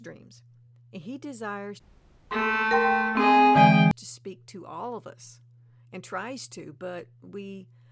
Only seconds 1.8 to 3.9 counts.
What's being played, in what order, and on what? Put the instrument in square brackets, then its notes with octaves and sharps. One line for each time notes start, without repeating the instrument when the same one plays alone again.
[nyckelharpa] A3 [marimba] C6
[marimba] A#4 G5 C6
[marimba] C4 [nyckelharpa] G#4 D#5
[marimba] D3 E3 G#3 [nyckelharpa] G#4 G5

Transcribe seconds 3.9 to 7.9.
to speak to all of us and tries to, but we